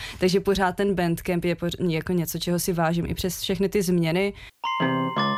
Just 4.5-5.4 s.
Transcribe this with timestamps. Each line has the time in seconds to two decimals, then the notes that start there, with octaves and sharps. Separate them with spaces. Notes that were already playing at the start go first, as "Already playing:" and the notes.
4.64 A#5 C6 C7
4.80 E2 C3 F#7
5.17 C#2 C6 D6 A6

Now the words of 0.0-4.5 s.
Takže pořád ten bandcamp je jako něco, čeho si vážím i přes všechny ty změny,